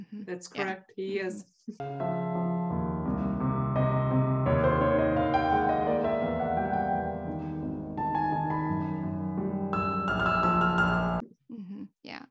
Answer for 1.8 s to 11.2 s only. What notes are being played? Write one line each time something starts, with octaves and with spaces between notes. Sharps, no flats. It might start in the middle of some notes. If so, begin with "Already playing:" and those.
Already playing: C#3 F5
F3 E5
F3
D#2
C2
C3
C3 D#5
C3
D#2 C#5
C5
D#3 C#5
D#5
D#2 F5
G5
G#3 F#5
D#5
A#3 D5
E5
E2 F5
F#5
G3 G5
F#5
G5
E2
D#3
G#1
D#3 A5
G#5
D#3 A5
B5
F#2
F#2
G3
F#2 E6
A#1 F6
F6
E6
F3 E6
F6
A#1 F6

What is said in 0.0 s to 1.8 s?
Mm-hmm. That's correct. Yeah. He is.